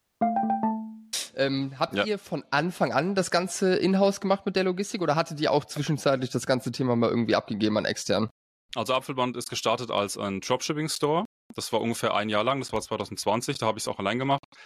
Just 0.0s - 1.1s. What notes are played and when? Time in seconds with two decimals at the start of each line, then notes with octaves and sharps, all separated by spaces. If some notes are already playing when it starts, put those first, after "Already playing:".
0.21 A3 F5
0.36 G5
0.43 A3
0.50 G5
0.63 A3 A5